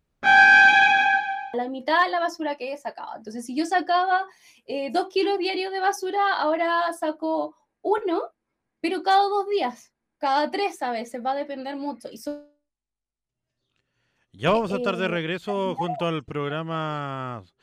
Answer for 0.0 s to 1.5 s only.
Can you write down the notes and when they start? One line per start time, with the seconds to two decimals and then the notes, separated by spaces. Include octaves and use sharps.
0.25 G5 G#5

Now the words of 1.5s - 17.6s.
la mitad la basura que he sacado. Entonces, si yo sacaba eh, dos kilos diarios de basura, ahora saco uno, pero cada dos días, cada tres a veces, va a depender mucho. Y Ya vamos a estar de eh, regreso junto al programa